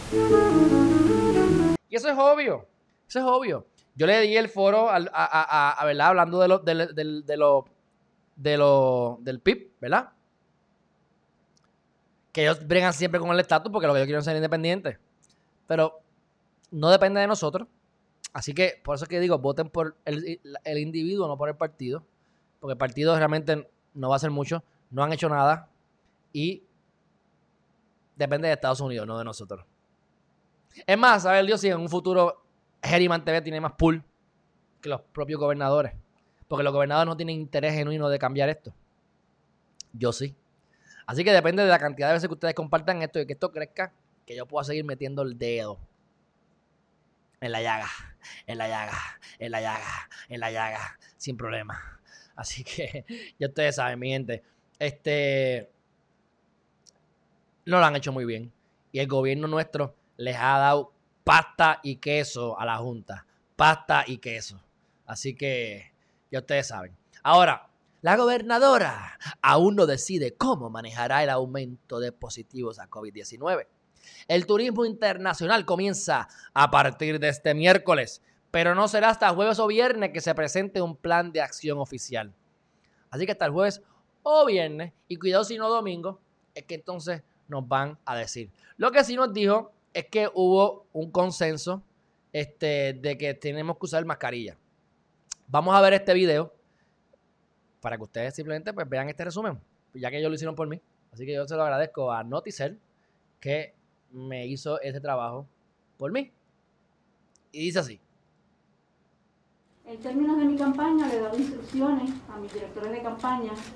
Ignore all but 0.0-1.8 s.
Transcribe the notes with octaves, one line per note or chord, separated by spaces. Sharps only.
A2 A4
A3 G#4
E3 D#4
A2 C#4
A2 D#4
G#3 A4
D#3
F#4
E2
E4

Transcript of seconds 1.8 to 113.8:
Y eso es obvio. Eso es obvio. Yo le di el foro a, a, a, ¿verdad? Hablando de lo, de, de, de lo, de lo, del PIB, ¿verdad? Que ellos bregan siempre con el estatus porque lo que yo quiero es ser independiente. Pero no depende de nosotros. Así que por eso es que digo, voten por el, el individuo, no por el partido. Porque el partido realmente no va a hacer mucho. No han hecho nada. Y depende de Estados Unidos, no de nosotros. Es más, a ver Dios si en un futuro Geriman TV tiene más pool que los propios gobernadores. Porque los gobernadores no tienen interés genuino de cambiar esto. Yo sí. Así que depende de la cantidad de veces que ustedes compartan esto y que esto crezca, que yo pueda seguir metiendo el dedo en la llaga, en la llaga, en la llaga, en la llaga, sin problema. Así que ya ustedes saben, mi gente, este no lo han hecho muy bien. Y el gobierno nuestro les ha dado pasta y queso a la Junta. Pasta y queso. Así que ya ustedes saben. Ahora, la gobernadora aún no decide cómo manejará el aumento de positivos a COVID-19. El turismo internacional comienza a partir de este miércoles, pero no será hasta jueves o viernes que se presente un plan de acción oficial. Así que hasta el jueves o viernes, y cuidado si no domingo, es que entonces nos van a decir. Lo que sí nos dijo es que hubo un consenso este, de que tenemos que usar mascarilla. Vamos a ver este video para que ustedes simplemente pues, vean este resumen, ya que ellos lo hicieron por mí. Así que yo se lo agradezco a Noticel que me hizo ese trabajo por mí. Y dice así. En términos de mi campaña, le he dado instrucciones a mis directores de campaña